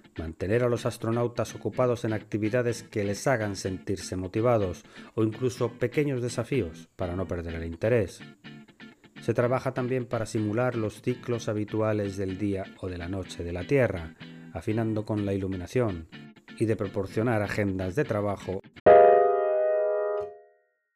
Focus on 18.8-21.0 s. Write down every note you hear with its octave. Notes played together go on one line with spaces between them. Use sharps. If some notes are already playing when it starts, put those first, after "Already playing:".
G4 G#4 B4 D#5 F5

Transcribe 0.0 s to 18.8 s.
mantener a los astronautas ocupados en actividades que les hagan sentirse motivados o incluso pequeños desafíos para no perder el interés. Se trabaja también para simular los ciclos habituales del día o de la noche de la Tierra, afinando con la iluminación, y de proporcionar agendas de trabajo